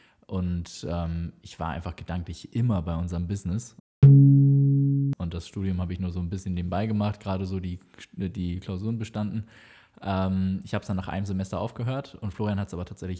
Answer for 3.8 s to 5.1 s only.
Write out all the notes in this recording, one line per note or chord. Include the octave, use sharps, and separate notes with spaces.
C#3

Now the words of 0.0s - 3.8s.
Und ähm, ich war einfach gedanklich immer bei unserem Business.